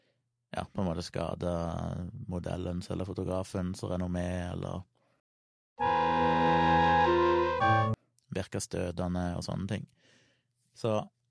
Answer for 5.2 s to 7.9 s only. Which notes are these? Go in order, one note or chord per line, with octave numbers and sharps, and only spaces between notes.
E2 B4 C5 G#5 A#5
F4
A2 C#5 D5 G5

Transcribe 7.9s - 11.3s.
virke støtende og sånne ting. Så